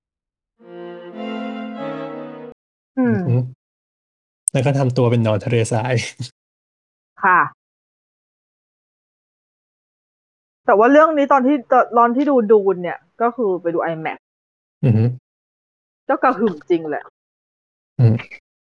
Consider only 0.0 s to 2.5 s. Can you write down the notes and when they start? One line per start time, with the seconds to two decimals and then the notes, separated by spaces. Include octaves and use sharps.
0.61 F3 A#3
1.14 A3 C4 B4 F5
1.75 D#3 C#4 E5
2.09 D#3 B3